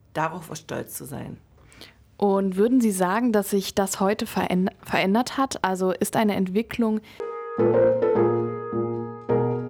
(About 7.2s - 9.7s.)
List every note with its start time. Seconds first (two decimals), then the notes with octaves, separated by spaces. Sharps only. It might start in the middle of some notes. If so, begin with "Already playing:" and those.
Already playing: G#4 A#4
7.58 A#2 A4 B4
7.74 A#4 C5
8.02 A4 B4
8.15 A#2 G#4 A#4
8.72 A#2
9.29 B2 G#4 A#4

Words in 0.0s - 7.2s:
darauf stolz zu sein. Und würden Sie sagen, dass sich das heute verändert hat? Also ist eine Entwicklung